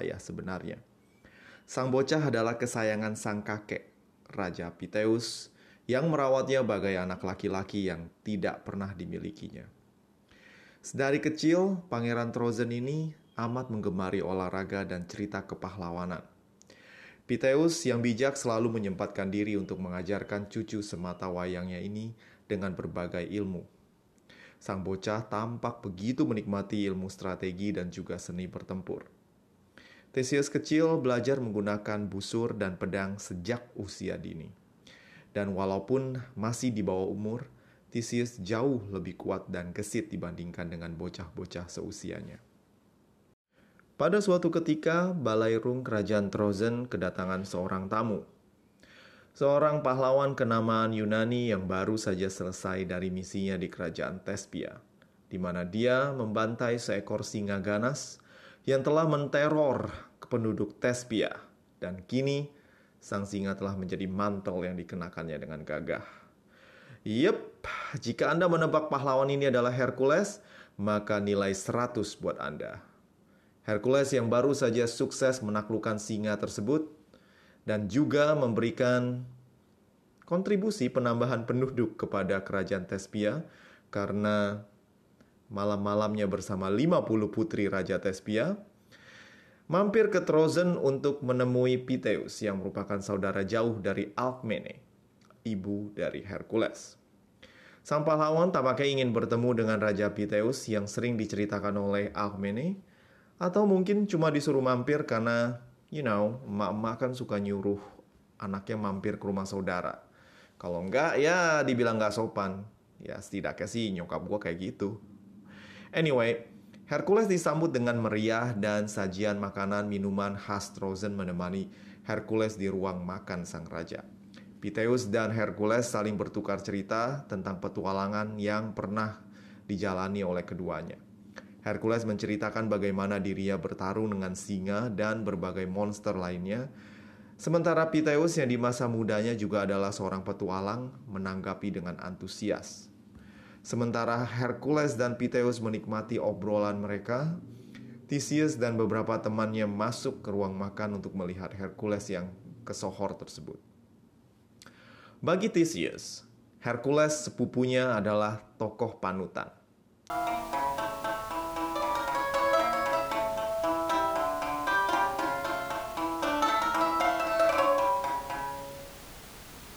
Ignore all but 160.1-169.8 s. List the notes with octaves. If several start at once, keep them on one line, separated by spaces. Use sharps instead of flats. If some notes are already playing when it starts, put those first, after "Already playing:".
Already playing: E3 F5
A#3
C#3
A3
A3
E3
E3
D5
C#3
A#4
C#3
C#5
E3 C#5
E5
A#3
C#5
C#3
E5
A3
A3
E3
G3 E5
D3
D3
G3 G4
F4
C#3 G4
C#3 F4
A3 F4
A3
E3
A3 D4
A4
A3
A#4
E3
E5
A3 F5
E5
A3
E5
D5
D3
C#5
G3
C#3
C#3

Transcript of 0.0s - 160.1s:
ayah sebenarnya. Sang bocah adalah kesayangan sang kakek, Raja Piteus, yang merawatnya bagai anak laki-laki yang tidak pernah dimilikinya. Sedari kecil, Pangeran Trozen ini amat menggemari olahraga dan cerita kepahlawanan. Piteus yang bijak selalu menyempatkan diri untuk mengajarkan cucu semata wayangnya ini dengan berbagai ilmu sang bocah tampak begitu menikmati ilmu strategi dan juga seni bertempur. Theseus kecil belajar menggunakan busur dan pedang sejak usia dini. Dan walaupun masih di bawah umur, Theseus jauh lebih kuat dan gesit dibandingkan dengan bocah-bocah seusianya. Pada suatu ketika, balairung kerajaan Trozen kedatangan seorang tamu seorang pahlawan kenamaan Yunani yang baru saja selesai dari misinya di kerajaan Tespia, di mana dia membantai seekor singa ganas yang telah menteror penduduk Tespia, dan kini sang singa telah menjadi mantel yang dikenakannya dengan gagah. Yep, jika Anda menebak pahlawan ini adalah Hercules, maka nilai 100 buat Anda. Hercules yang baru saja sukses menaklukkan singa tersebut dan juga memberikan kontribusi penambahan penduduk kepada kerajaan Tespia karena malam-malamnya bersama 50 putri Raja Tespia mampir ke Trozen untuk menemui Piteus yang merupakan saudara jauh dari Alkmene, ibu dari Hercules. Sang pahlawan tampaknya ingin bertemu dengan Raja Piteus yang sering diceritakan oleh Alkmene, atau mungkin cuma disuruh mampir karena you know, emak-emak kan suka nyuruh anaknya mampir ke rumah saudara. Kalau enggak, ya dibilang nggak sopan. Ya setidaknya sih nyokap gue kayak gitu. Anyway, Hercules disambut dengan meriah dan sajian makanan minuman khas Trozen menemani Hercules di ruang makan sang raja. Piteus dan Hercules saling bertukar cerita tentang petualangan yang pernah dijalani oleh keduanya. Hercules menceritakan bagaimana dirinya bertarung dengan singa dan berbagai monster lainnya. Sementara Piteus yang di masa mudanya juga adalah seorang petualang menanggapi dengan antusias. Sementara Hercules dan Piteus menikmati obrolan mereka, Theseus dan beberapa temannya masuk ke ruang makan untuk melihat Hercules yang kesohor tersebut. Bagi Theseus, Hercules sepupunya adalah tokoh panutan.